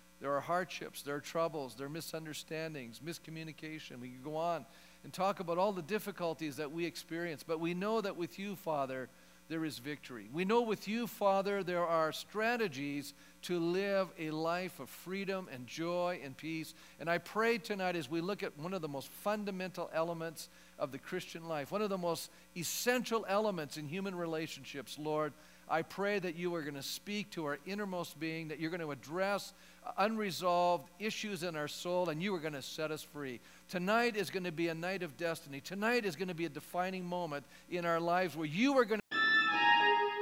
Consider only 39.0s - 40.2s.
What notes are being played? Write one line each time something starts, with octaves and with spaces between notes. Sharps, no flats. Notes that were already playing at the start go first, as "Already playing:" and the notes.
E6 A6
G#5 A#5
G#4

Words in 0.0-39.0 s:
there are hardships, there are troubles, there are misunderstandings, miscommunication. We can go on and talk about all the difficulties that we experience, but we know that with you, Father, there is victory. We know with you, Father, there are strategies to live a life of freedom and joy and peace. And I pray tonight as we look at one of the most fundamental elements of the Christian life, one of the most essential elements in human relationships, Lord, I pray that you are going to speak to our innermost being, that you're going to address unresolved issues in our soul, and you are going to set us free. Tonight is going to be a night of destiny. Tonight is going to be a defining moment in our lives where you are going